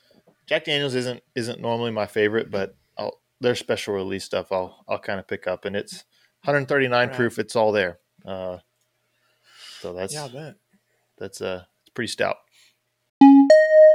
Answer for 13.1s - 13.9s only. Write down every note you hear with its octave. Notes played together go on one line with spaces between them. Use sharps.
C#4
D#5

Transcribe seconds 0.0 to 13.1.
Jack Daniels isn't isn't normally my favorite, but I'll, their special release stuff I'll I'll kind of pick up, and it's 139 Right. proof. It's all there. Uh, so that's Yeah, that's uh it's pretty stout.